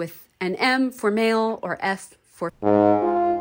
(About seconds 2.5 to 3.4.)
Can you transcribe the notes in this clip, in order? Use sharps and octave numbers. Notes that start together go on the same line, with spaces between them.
G#2
F4